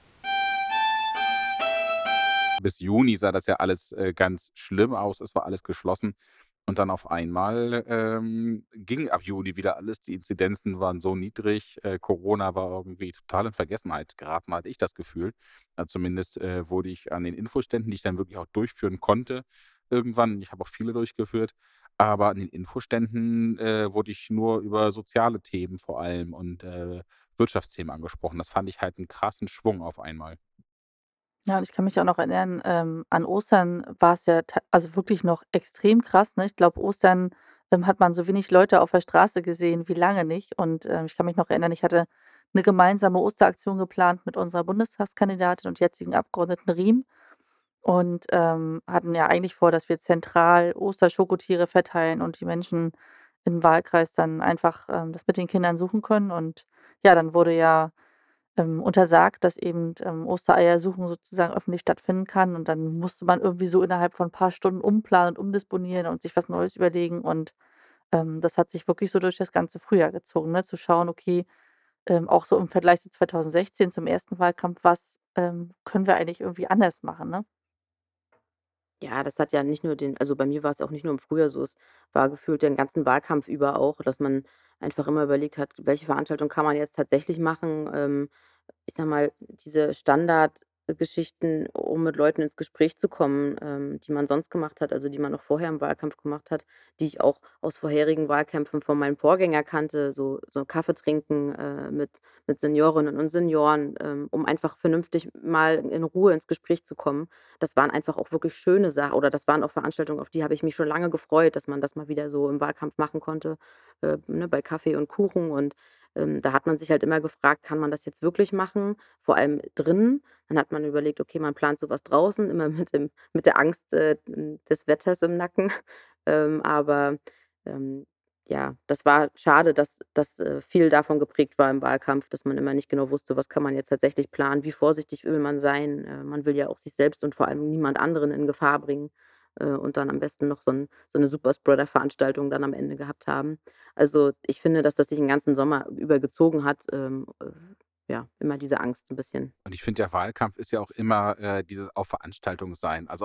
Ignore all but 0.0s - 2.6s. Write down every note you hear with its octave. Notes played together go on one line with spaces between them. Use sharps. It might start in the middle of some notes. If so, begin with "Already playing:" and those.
G5
A5
G5
E5
G5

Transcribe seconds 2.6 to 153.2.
Bis Juni sah das ja alles äh, ganz schlimm aus. Es war alles geschlossen. Und dann auf einmal ähm, ging ab Juli wieder alles. Die Inzidenzen waren so niedrig. Äh, Corona war irgendwie total in Vergessenheit geraten, hatte ich das Gefühl. Ja, zumindest äh, wurde ich an den Infoständen, die ich dann wirklich auch durchführen konnte, irgendwann, ich habe auch viele durchgeführt, aber an den Infoständen äh, wurde ich nur über soziale Themen vor allem und äh, Wirtschaftsthemen angesprochen. Das fand ich halt einen krassen Schwung auf einmal. Ja, und ich kann mich auch noch erinnern, ähm, an Ostern war es ja also wirklich noch extrem krass, ne? Ich glaube, Ostern, ähm, hat man so wenig Leute auf der Straße gesehen wie lange nicht. Und, ähm, ich kann mich noch erinnern, ich hatte 'ne gemeinsame Osteraktion geplant mit unserer Bundestagskandidatin und jetzigen Abgeordneten Riem und, ähm, hatten ja eigentlich vor, dass wir zentral Osterschokotiere verteilen und die Menschen im Wahlkreis dann einfach, ähm, das mit den Kindern suchen können. Und ja, dann wurde ja, ähm, untersagt, dass eben, ähm, Ostereiersuchen sozusagen öffentlich stattfinden kann. Und dann musste man irgendwie so innerhalb von 'n paar Stunden umplanen und umdisponieren und sich was Neues überlegen. Und, ähm, das hat sich wirklich so durch das ganze Frühjahr gezogen, ne, zu schauen, okay, ähm, auch so im Vergleich zu 2016 zum ersten Wahlkampf, was, ähm, können wir eigentlich irgendwie anders machen, ne? Ja, das hat ja nicht nur den also, bei mir war's auch nicht nur im Frühjahr so. Es war gefühlt den ganzen Wahlkampf über auch, dass man einfach immer überlegt hat, welche Veranstaltung kann man jetzt tatsächlich machen. Ähm, ich sage mal, diese Standardgeschichten, um mit Leuten ins Gespräch zu kommen, ähm, die man sonst gemacht hat, also die man auch vorher im Wahlkampf gemacht hat, die ich auch aus vorherigen Wahlkämpfen von meinem Vorgänger kannte, so so Kaffee trinken, äh, mit mit Seniorinnen und Senioren, ähm, um einfach vernünftig mal in Ruhe ins Gespräch zu kommen. Das waren einfach auch wirklich schöne Sachen oder das waren auch Veranstaltungen, auf die habe ich mich schon lange gefreut, dass man das mal wieder so im Wahlkampf machen konnte, äh, ne, bei Kaffee und Kuchen. Und, ähm, da hat man sich halt immer gefragt: „Kann man das jetzt wirklich machen?“ Vor allem drinnen. Dann hat man überlegt, okay, man plant so was draußen, immer mit dem mit der Angst, äh, des Wetters im Nacken. Ähm, aber, ähm, ja, das war schade, dass dass, äh, viel davon geprägt war im Wahlkampf, dass man immer nicht genau wusste, was kann man jetzt tatsächlich planen, wie vorsichtig will man sein. Äh, man will ja auch sich selbst und vor allem niemand anderen in Gefahr bringen, äh, und dann am besten noch so 'n so 'ne Superspreader-Veranstaltung dann am Ende gehabt haben. Also, ich finde, dass das sich 'n ganzen Sommer über gezogen hat, ähm, äh, ja, immer diese Angst 'n bisschen. Und ich finde, der Wahlkampf ist ja auch immer, äh, dieses auf Veranstaltungen sein, also